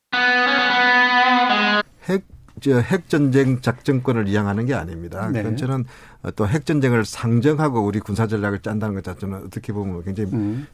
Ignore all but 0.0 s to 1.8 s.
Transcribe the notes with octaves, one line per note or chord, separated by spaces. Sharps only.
B3
C#4
B3
B3
G#3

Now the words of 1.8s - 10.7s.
핵 핵전쟁 작전권을 이양하는 게 아닙니다. 네. 그건 저는 또 핵전쟁을 상정하고 우리 군사 전략을 짠다는 것 자체는 어떻게 보면 굉장히 음.